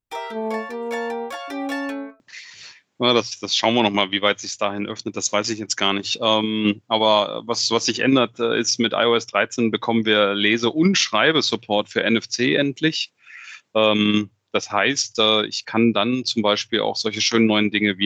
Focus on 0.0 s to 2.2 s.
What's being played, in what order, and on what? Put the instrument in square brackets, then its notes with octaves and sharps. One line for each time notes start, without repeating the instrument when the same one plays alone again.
[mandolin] G4 A#4 E5
[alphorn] A3 [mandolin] G4
[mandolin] C#5 F5 A5
[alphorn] A#3 [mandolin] G4
[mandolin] C#5 F5 A5
G4
C#5 F5 A5
[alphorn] C#4 [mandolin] G4
[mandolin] C#5 F5 A5
A3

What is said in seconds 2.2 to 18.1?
Ja, das, das schauen wir nochmal, wie weit sich dahin öffnet, das weiß ich jetzt gar nicht. Ähm, aber was, was sich ändert, äh, ist mit iOS 13 bekommen wir Lese- und Schreibesupport für NFC endlich. Ähm, das heißt, äh, ich kann dann zum Beispiel auch solche schönen neuen Dinge wie